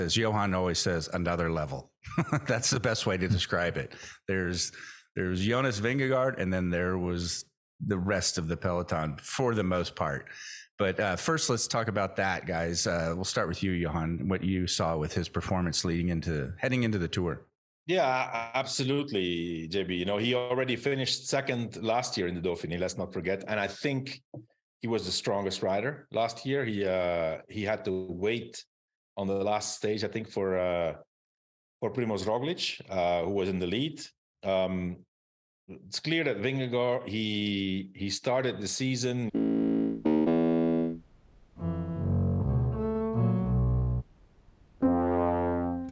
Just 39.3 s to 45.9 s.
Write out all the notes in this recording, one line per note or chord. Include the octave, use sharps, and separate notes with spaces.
A1
D#2
E2
F2 E3
F#1
C#2 B2
A3
A#2 F#3
B1
F2 C4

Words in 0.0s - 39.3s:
As Johan always says, another level. That's the best way to describe it. There's there's Jonas Vingegaard, and then there was the rest of the peloton for the most part. But uh, first, let's talk about that, guys. Uh, we'll start with you, Johan. What you saw with his performance leading into heading into the tour. Yeah, absolutely, JB. You know, he already finished second last year in the Dauphiné. Let's not forget, and I think he was the strongest rider last year. He uh, he had to wait on the last stage, I think, for uh, for Primoz Roglic, uh, who was in the lead. Um, it's clear that Vingegaard he he started the season.